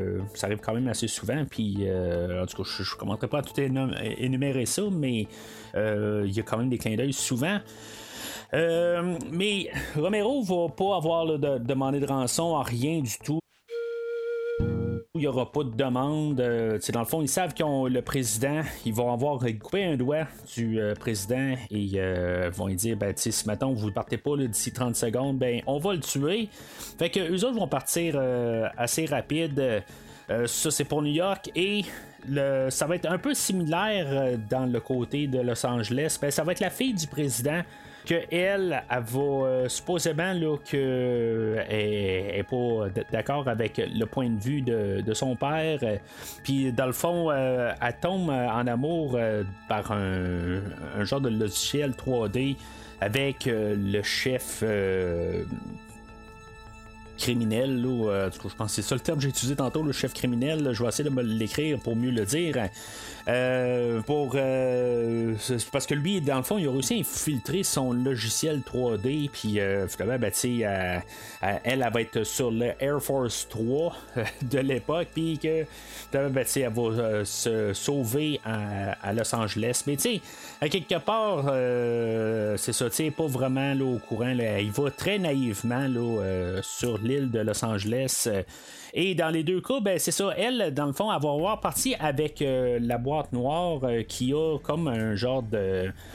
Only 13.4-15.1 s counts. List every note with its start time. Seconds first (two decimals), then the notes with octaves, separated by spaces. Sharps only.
13.70 A#4
14.60 F#2 A#2 D#3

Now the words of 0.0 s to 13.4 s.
ça arrive quand même assez souvent, puis en tout cas, je ne commencerai pas à tout énumérer ça, mais il y a quand même des clins d'œil souvent. Euh, mais Romero va pas avoir de, demander de rançon à rien du tout.